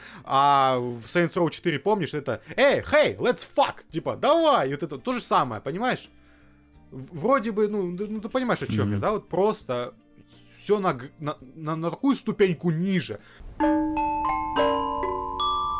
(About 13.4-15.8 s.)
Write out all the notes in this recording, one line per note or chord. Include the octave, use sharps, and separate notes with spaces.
D#4 D5
A5
G5 C6
C#4 A#4 D5 B5 C6
F#4
D6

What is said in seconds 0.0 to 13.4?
а в Saints Row 4, помнишь, это, эй, hey, let's fuck, типа, давай, и вот это то же самое, понимаешь? Вроде бы, ну, ну ты понимаешь, о чем mm-hmm. я, да, вот просто все на, на, на, на такую ступеньку ниже.